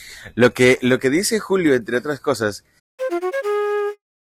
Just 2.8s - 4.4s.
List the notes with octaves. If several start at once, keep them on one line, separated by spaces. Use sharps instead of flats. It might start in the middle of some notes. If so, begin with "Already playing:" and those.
C5
F4
F#4
C#5
G#4